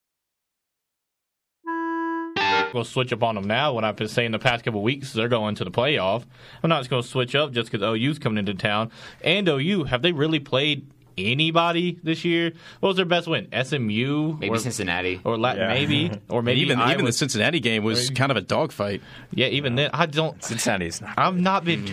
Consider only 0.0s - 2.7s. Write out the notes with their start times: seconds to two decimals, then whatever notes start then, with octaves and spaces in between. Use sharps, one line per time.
1.66 E4
2.37 G4 A5
2.51 A#4